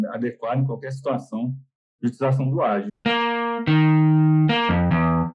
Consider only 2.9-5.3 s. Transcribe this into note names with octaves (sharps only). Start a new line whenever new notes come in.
A#3
D#3
A#3
F2
E2